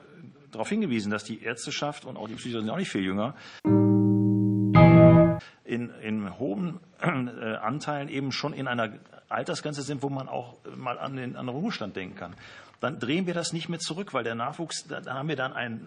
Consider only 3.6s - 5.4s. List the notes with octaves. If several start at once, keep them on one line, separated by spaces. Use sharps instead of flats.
A2 G3 D#4
A#1 G2 C#3 E3 D#5 G#5 D#6 C7